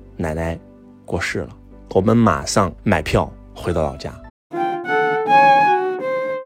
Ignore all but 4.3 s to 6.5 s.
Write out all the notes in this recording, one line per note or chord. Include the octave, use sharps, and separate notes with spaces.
F4 G5
A4 F#5
C#5 G#5
F#4
C5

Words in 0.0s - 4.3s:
奶奶过世了。我们马上买票回到老家。